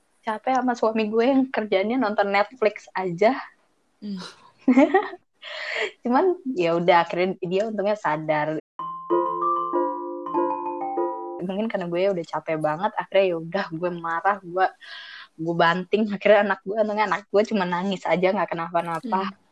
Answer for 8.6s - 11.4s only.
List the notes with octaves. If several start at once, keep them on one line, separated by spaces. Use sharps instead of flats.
C6
F4 A4 C5 C6
C6
D6
C6
D4 F4 C5
C6
D4 F4 C5 A5
A5
A5
G5
F4 A4 C5